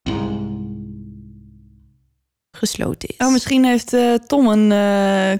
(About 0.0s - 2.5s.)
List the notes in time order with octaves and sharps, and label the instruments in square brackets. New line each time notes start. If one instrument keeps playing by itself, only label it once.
[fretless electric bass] C2 G#2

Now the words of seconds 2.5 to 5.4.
gesloten is. Oh, misschien heeft eh, Tom een eh,